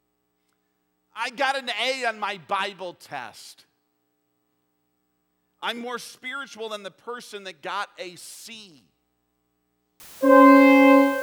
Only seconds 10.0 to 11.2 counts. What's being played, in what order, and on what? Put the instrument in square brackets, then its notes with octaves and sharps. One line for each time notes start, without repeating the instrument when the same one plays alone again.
[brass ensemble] C#4 C5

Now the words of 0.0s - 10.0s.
I got an A on my Bible test. I'm more spiritual than the person that got a C.